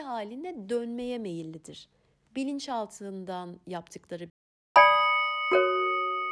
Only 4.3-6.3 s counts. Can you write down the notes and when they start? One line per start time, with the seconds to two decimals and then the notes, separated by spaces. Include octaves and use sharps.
4.76 D5 G#5 B5 D#6 C#7
5.52 F#4 A#4 C#5